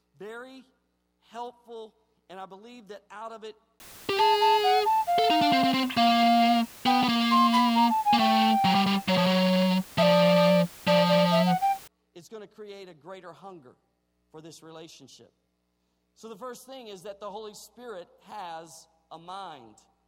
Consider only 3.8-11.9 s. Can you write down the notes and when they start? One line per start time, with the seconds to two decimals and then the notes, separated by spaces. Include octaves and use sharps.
4.09 G4
4.18 G#4 A5
4.41 A5
4.63 F#5
4.85 A5
5.07 F5
5.18 A4
5.30 D#4
5.42 D4
5.53 C4
5.64 C4
5.74 C4
5.97 A#3 F5
6.86 B3 G5
7.03 B3
7.08 A#3
7.31 C6
7.53 B5
7.75 A#5
7.90 A5
8.05 G#5
8.13 A#3
8.19 A3 G5
8.64 F#3
8.75 G3
8.86 G3
9.08 F#3 C#5
9.18 F3
9.26 F#3
9.98 F3 E5
10.02 D5
10.87 F3 D5
11.09 D5
11.31 E5
11.46 F#5
11.61 G5